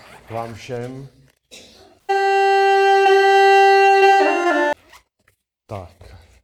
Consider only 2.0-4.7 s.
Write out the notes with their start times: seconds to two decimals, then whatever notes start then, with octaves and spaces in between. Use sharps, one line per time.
2.09 G4
3.06 G4
4.02 G4
4.21 D4
4.26 F4
4.45 F4
4.51 D4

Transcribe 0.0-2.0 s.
vám všem.